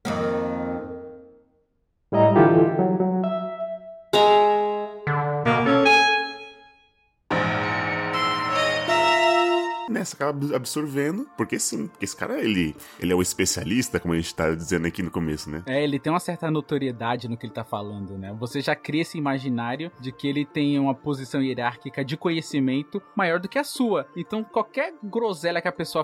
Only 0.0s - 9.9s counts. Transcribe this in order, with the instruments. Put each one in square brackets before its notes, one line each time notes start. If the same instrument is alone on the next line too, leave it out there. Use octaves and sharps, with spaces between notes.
[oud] F2 D#3 A#3
[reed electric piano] A2 G3 E4 D#5 A#5
D3 E3 E4 F4 G4 A4
F#3
F#3
E5
[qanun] G#3 E5 A#5
[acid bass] D3
[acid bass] B2 [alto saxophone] A#3
[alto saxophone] C#4 [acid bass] A4
[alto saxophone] G#5
[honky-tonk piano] A#1 E2 G#2
[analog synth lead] C#7
[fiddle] C6 [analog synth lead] E6
[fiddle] C#5 D#5
[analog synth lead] F4 [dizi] E5 [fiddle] A#5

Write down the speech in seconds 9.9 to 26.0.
né, você acaba absorvendo, porque sim, porque esse cara, ele, ele é o especialista, como a gente tá dizendo aqui no começo, né? É, ele tem uma certa notoriedade no que ele tá falando, né? Você já cria esse imaginário de que ele tem uma posição hierárquica de conhecimento maior do que a sua. Então, qualquer groselha que a pessoa